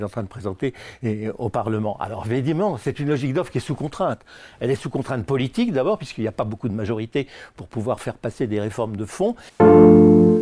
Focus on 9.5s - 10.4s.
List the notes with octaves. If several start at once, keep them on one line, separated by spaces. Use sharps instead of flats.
G2 F3 A3 D4 F4 A4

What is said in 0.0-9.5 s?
est en train de présenter au Parlement. Alors, évidemment, c'est une logique d'offre qui est sous contrainte. Elle est sous contrainte politique d'abord, puisqu'il n'y a pas beaucoup de majorité pour pouvoir faire passer des réformes de fond.